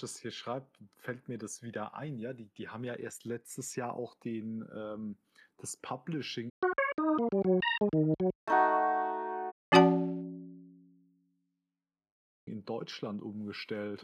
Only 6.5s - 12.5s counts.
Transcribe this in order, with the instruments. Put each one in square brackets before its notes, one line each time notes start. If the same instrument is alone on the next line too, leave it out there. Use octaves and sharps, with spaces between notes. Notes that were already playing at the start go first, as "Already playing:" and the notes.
[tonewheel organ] F#4
C#5
D#4
A#3
G3
F#3
A#5
G#3
D#3
F#3
[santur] A3 D#4 F#4
[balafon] F3 C#4 F#4 D5 F#5 A5